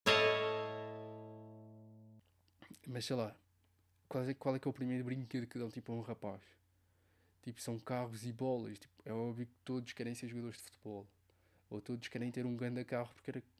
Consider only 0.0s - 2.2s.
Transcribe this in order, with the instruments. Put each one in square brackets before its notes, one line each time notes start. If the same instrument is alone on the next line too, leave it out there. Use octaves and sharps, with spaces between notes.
[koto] A2 E4 C#5 D#5 F5 A5